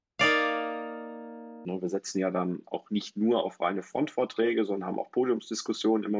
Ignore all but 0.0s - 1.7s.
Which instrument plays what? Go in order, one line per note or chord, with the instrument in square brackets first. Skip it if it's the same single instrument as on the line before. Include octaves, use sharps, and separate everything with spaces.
[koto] A#3 D#4 D5 F5